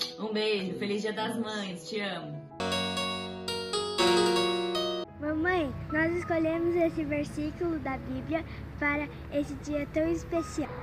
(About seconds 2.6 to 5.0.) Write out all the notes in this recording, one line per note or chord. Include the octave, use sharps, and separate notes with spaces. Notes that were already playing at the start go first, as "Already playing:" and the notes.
Already playing: F#2 F#3 A#3
C#5
C#5
A#4
G#4
A#2 F#3 A#3 C#5
A#4
G#4
A#4
C#5
D#5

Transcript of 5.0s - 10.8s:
Mamãe, nós escolhemos esse versículo da Bíblia para esse dia tão especial.